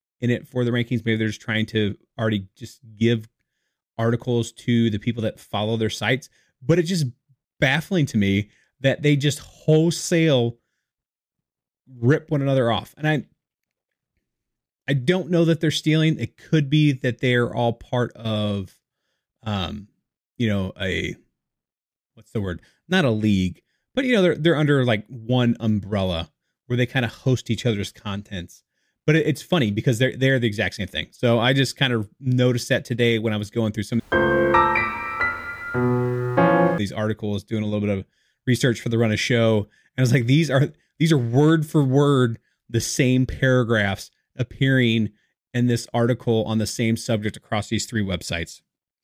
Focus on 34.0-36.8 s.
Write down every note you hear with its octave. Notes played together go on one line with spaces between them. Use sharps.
C#2 A3 C5 G6
A5 A#5 D6 E6 A#6
B6 D7
F6 B6
B2
E3 F3 C#4 F4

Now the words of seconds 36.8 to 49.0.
these articles, doing a little bit of research for the run of show, and I was like, these are these are word for word the same paragraphs appearing in this article on the same subject across these three websites.